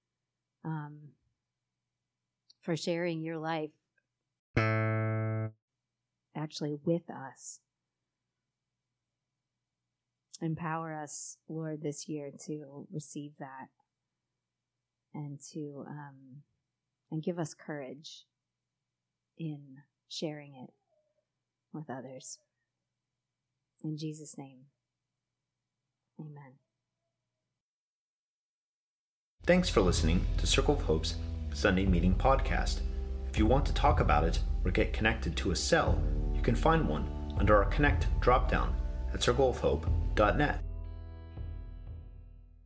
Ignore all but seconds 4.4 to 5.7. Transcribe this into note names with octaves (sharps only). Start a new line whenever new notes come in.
A2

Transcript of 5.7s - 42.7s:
actually with us. Empower us, Lord, this year to receive that and to um, and give us courage in sharing it with others. In Jesus' name, amen. Thanks for listening to Circle of Hope's Sunday Meeting Podcast. If you want to talk about it or get connected to a cell, you can find one under our Connect dropdown at circleofhope.net.